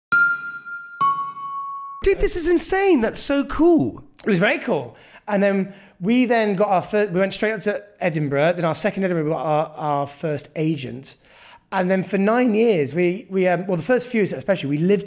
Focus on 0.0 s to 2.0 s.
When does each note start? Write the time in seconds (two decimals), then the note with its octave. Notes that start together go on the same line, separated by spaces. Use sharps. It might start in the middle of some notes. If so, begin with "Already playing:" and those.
0.12 F6
1.01 C#6